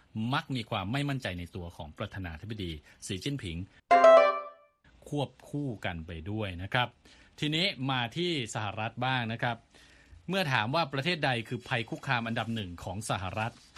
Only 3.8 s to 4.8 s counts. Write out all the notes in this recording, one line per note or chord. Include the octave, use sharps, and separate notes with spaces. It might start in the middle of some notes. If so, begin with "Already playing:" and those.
C4 E4 G4 F5
E5
D5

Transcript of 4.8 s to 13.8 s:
ควบคู่กันไปด้วยนะครับทีนี้มาที่สหรัฐบ้างนะครับเมื่อถามว่าประเทศใดคือภัยคุกคามอันดับหนึ่งของสหรัฐ